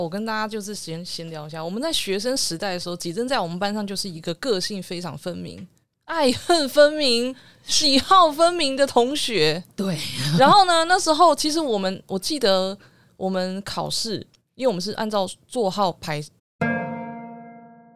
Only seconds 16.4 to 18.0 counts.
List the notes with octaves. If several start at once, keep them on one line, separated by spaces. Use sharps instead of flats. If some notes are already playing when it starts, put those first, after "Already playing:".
A#3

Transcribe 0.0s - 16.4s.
我跟大家就是闲闲聊一下，我们在学生时代的时候，吉珍在我们班上就是一个个性非常分明、爱恨分明、喜好分明的同学。对然后呢，那时候其实我们我记得我们考试，因为我们是按照座号排